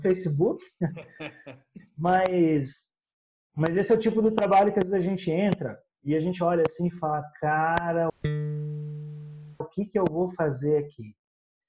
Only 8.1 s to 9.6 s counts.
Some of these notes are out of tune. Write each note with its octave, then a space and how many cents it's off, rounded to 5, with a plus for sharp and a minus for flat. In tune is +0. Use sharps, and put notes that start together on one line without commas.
D3 +30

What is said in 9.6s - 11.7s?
o que que eu vou fazer aqui?